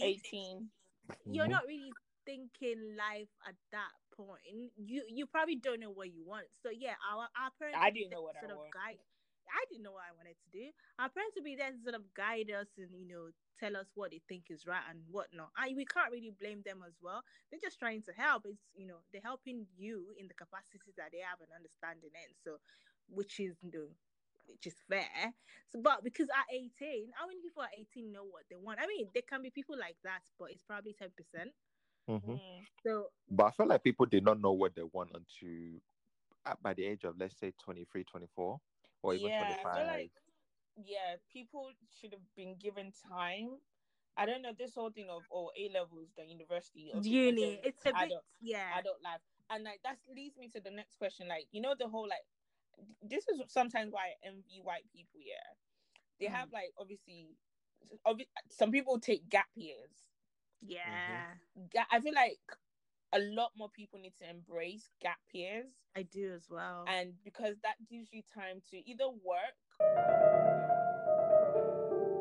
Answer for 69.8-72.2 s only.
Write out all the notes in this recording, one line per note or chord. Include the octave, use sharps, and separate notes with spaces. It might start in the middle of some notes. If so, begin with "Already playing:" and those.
Already playing: D5 D#5
F5
E5
D#5
E5
F5
F5
D#5
E5
D#5
D5
A4
A4
G4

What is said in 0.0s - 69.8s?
18. You're Mhm. not really thinking life at that point. You you probably don't know what you want. So yeah, our our parents. I didn't know what to I sort of guide. I didn't know what I wanted to do. Our parents would be there to sort of guide us and you know tell us what they think is right and whatnot. I we can't really blame them as well. They're just trying to help. It's you know they're helping you in the capacity that they have an understanding in. So, which is you know which is fair. So, but because at 18, how many people at 18 know what they want? I mean, there can be people like that, but it's probably 10%. Mhm. Mm. So But I feel like people did not know what they want until uh, by the age of let's say 23, 24, or even Yeah, I 25. feel like yeah, people should have been given time. I don't know this whole thing of oh A levels, the university, okay, uni, but then it's a bit yeah. adult life, and like that leads me to the next question. Like you know the whole like this is sometimes why I envy white people. Yeah, they Mm. have like obviously, obvi- some people take gap years. Yeah, Ga- I feel like a lot more people need to embrace gap years. I do as well. and because that gives you time to either work,